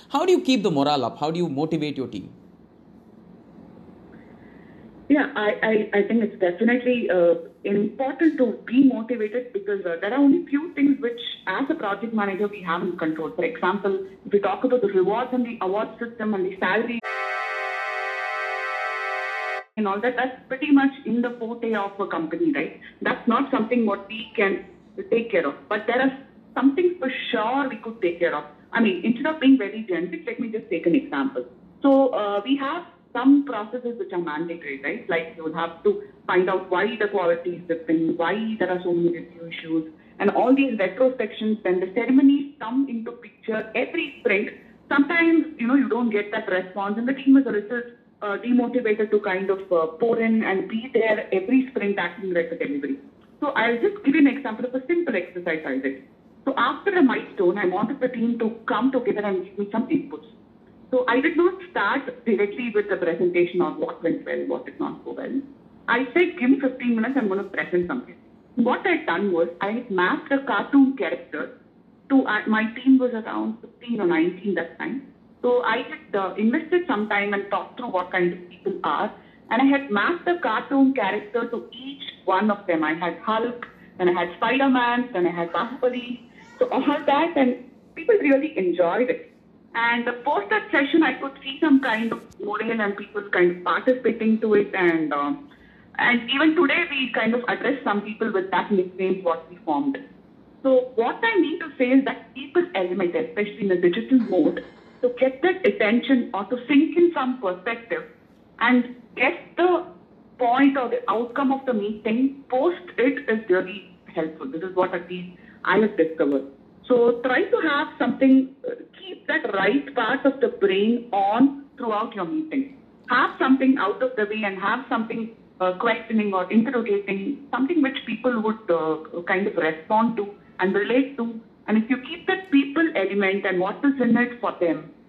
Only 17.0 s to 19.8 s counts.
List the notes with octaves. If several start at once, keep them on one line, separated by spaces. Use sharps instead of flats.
G4 A4 C5 D#5 E5 F#5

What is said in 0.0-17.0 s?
How do you keep the morale up? How do you motivate your team? Yeah, I, I, I think it's definitely uh, important to be motivated because uh, there are only few things which, as a project manager, we have in control. For example, if we talk about the rewards and the award system and the salary